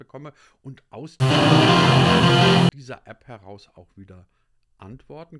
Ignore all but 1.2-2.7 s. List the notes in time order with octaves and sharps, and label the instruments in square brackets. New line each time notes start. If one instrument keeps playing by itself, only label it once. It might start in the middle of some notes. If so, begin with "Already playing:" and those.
Already playing: [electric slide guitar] C3
D#3 D4
C3 D#4
G4
F3 F4
C3
F3
F3
F4
C3 G4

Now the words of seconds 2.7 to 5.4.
dieser App heraus auch wieder antworten